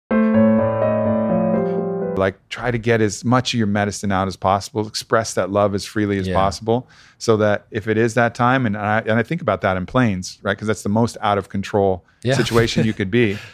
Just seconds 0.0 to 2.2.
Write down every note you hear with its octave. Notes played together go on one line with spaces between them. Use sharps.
A3 C5
A2 C#5
A2 D5
A3 D#5
A2 D5
F3 C#5
G3 C5
G3 C5
G3 B4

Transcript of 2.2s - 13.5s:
Like try to get as much of your medicine out as possible. Express that love as freely as Yeah. possible, so that if it is that time, and I and I think about that in planes, right? Because that's the most out of control Yeah. situation you could be.